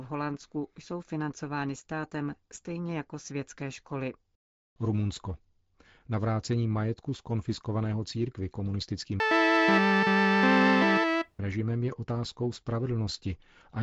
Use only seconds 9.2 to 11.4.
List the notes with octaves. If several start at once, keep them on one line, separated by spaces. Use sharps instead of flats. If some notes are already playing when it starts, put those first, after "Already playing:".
Already playing: A4
E4
G3
G3
C4
E4